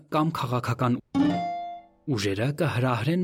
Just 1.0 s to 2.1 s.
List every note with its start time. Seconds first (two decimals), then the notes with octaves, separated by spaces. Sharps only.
1.15 C#4
1.20 D4
1.25 D#5
1.30 F5